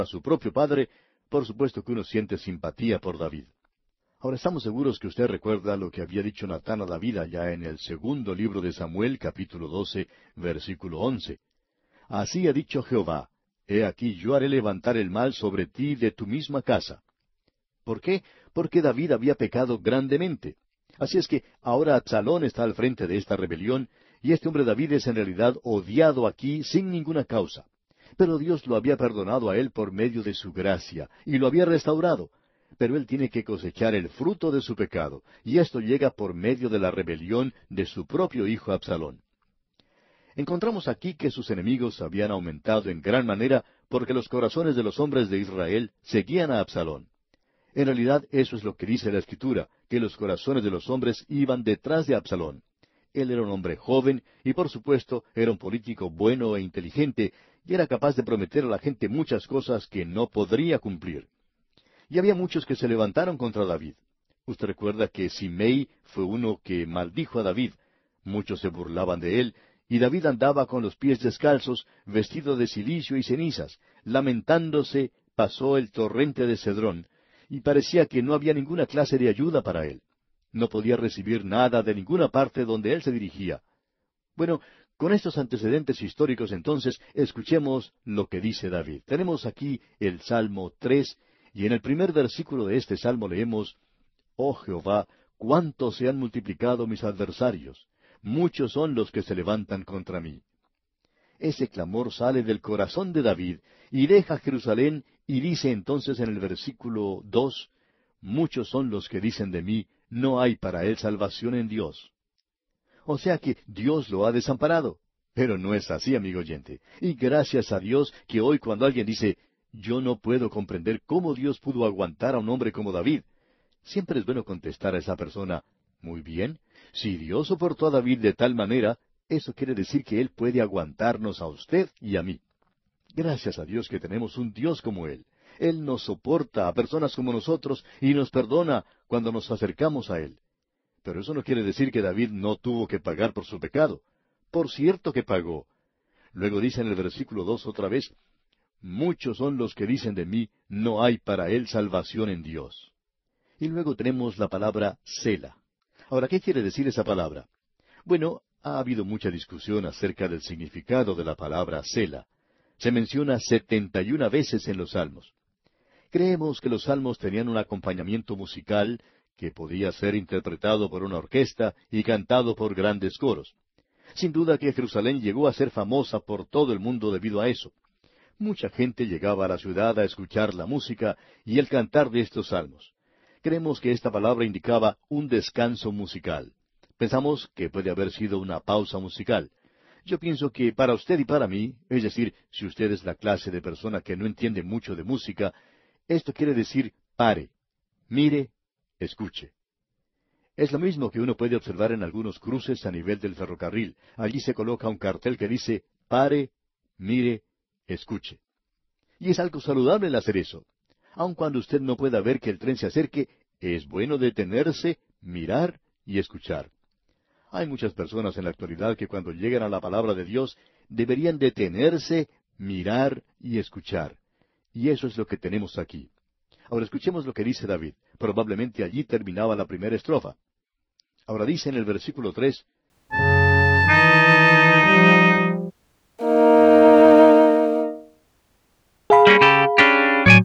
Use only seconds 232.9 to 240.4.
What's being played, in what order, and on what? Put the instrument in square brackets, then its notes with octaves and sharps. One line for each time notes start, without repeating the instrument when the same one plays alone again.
[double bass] F#2 C#3 [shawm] A5
[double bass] D#3 E3 [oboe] D#4
[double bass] F3 G3
[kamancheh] A#3 D#4
[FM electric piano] G#4 F5 B5
[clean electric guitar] G3 A#3 C#4
C#3 G4 A4
C#4 D4 G4
[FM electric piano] A2 F#3 [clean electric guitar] C#5 D5 G#5